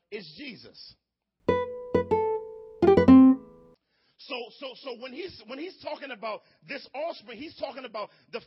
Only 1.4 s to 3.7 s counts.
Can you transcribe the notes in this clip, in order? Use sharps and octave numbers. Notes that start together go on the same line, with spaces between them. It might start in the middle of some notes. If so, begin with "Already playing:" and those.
B4
B4
A4
F4
G4
B4
C4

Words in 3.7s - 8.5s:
So, so, so when he's, when he's talking about this offspring, he's talking about the